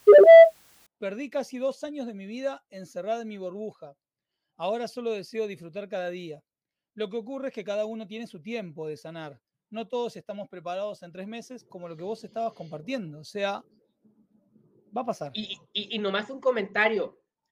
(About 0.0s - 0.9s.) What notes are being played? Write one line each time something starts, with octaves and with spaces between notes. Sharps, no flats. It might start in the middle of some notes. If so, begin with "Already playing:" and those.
G#4
D5
G4
E5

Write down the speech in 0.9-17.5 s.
perdí casi dos años de mi vida encerrada en mi burbuja. Ahora solo deseo disfrutar cada día. Lo que ocurre es que cada uno tiene su tiempo de sanar. No todos estamos preparados en tres meses como lo que vos estabas compartiendo. O sea, Va a pasar. Y, y, y nomás un comentario.